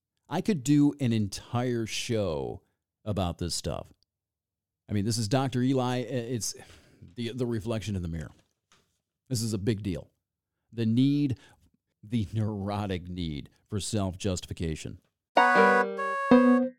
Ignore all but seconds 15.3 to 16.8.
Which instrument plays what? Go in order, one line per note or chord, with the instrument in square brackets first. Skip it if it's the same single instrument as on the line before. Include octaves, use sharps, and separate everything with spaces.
[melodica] B3 B4 C#5 [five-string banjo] F#5 A#5
[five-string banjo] G3 A#4
[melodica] C#5
[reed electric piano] B3 [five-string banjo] C5